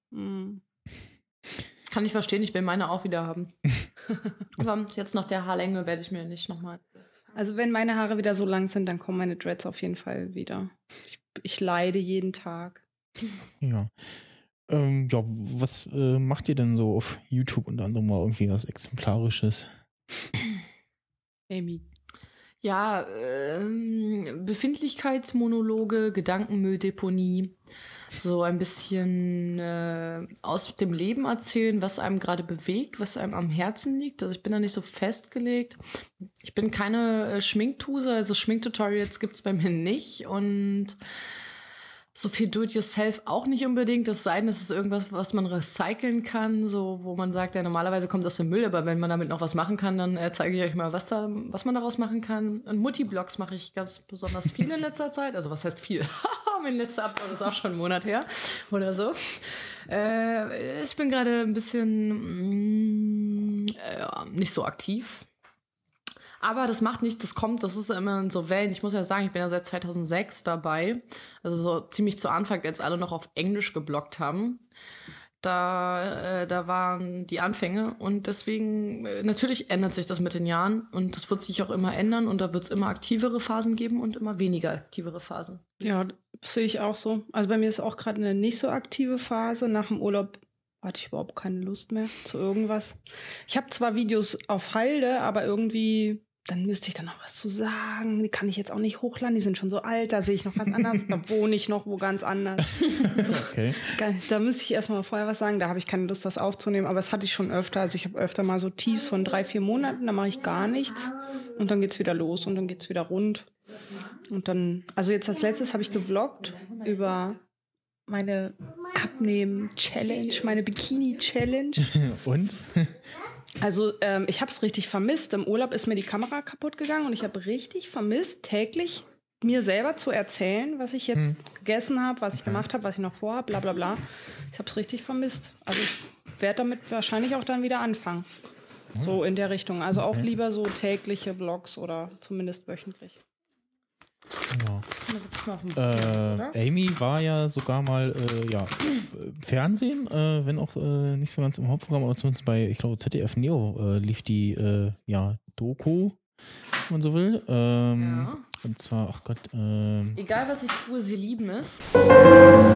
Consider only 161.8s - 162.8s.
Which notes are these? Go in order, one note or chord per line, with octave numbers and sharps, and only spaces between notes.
G1 B4
G1 C5
E3 C5
G1
A2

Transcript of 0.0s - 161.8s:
Hm. Kann ich verstehen, ich will meine auch wieder haben. Aber jetzt nach der Haarlänge werde ich mir nicht nochmal. Also wenn meine Haare wieder so lang sind, dann kommen meine Dreads auf jeden Fall wieder. Ich, ich leide jeden Tag. Ja. Ähm, ja, was äh, macht ihr denn so auf YouTube unter anderem mal irgendwie was Exemplarisches? Amy. Ja, ähm, Befindlichkeitsmonologe, Gedankenmülldeponie, so ein bisschen äh, aus dem Leben erzählen, was einem gerade bewegt, was einem am Herzen liegt. Also ich bin da nicht so festgelegt. Ich bin keine äh, Schminktuse, also Schminktutorials gibt's bei mir nicht und so viel Do-it-yourself auch nicht unbedingt. Das sei denn, es ist irgendwas, was man recyceln kann, so wo man sagt, ja normalerweise kommt das dem Müll, aber wenn man damit noch was machen kann, dann äh, zeige ich euch mal, was da, was man daraus machen kann. Und Mutti-Blogs mache ich ganz besonders viel in letzter Zeit. Also was heißt viel? mein letzter Upload ist auch schon einen Monat her oder so. Äh, ich bin gerade ein bisschen mm, äh, nicht so aktiv. Aber das macht nicht, das kommt, das ist immer in so Wellen. Ich muss ja sagen, ich bin ja seit 2006 dabei. Also so ziemlich zu Anfang, als alle noch auf Englisch geblockt haben. Da, äh, da waren die Anfänge und deswegen, äh, natürlich ändert sich das mit den Jahren und das wird sich auch immer ändern und da wird es immer aktivere Phasen geben und immer weniger aktivere Phasen. Ja, sehe ich auch so. Also bei mir ist auch gerade eine nicht so aktive Phase. Nach dem Urlaub hatte ich überhaupt keine Lust mehr zu irgendwas. Ich habe zwar Videos auf Halde, aber irgendwie, dann müsste ich dann noch was zu sagen. Die kann ich jetzt auch nicht hochladen, die sind schon so alt, da sehe ich noch ganz anders. da wohne ich noch wo ganz anders. So, Okay. da müsste ich erstmal vorher was sagen. Da habe ich keine Lust, das aufzunehmen, aber das hatte ich schon öfter. Also ich habe öfter mal so Tiefs von drei, vier Monaten, da mache ich gar nichts. Und dann geht's wieder los und dann geht's wieder rund. Und dann, also jetzt als letztes habe ich gevloggt über meine Abnehmen-Challenge, meine Bikini-Challenge. Und? Also ähm, ich habe es richtig vermisst. Im Urlaub ist mir die Kamera kaputt gegangen und ich habe richtig vermisst, täglich mir selber zu erzählen, was ich jetzt gegessen habe, was ich gemacht habe, was ich noch vorhabe, bla bla bla. Ich habe es richtig vermisst. Also ich werde damit wahrscheinlich auch dann wieder anfangen. So in der Richtung. Also auch lieber so tägliche Vlogs oder zumindest wöchentlich. Auf dem Äh, Amy war ja sogar mal äh, ja, im Fernsehen, äh, wenn auch äh, nicht so ganz im Hauptprogramm, aber zumindest bei, ich glaube, ZDF Neo äh, lief die äh, ja, Doku, wenn man so will. Ähm, Ja. Und zwar, ach Gott, ähm, Egal was ich tue, sie lieben es.